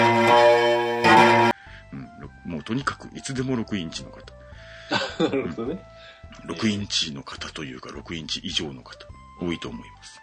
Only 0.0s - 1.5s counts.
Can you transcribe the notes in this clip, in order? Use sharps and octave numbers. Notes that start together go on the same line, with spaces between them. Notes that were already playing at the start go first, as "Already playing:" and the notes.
Already playing: A2
A#2
G#2
A2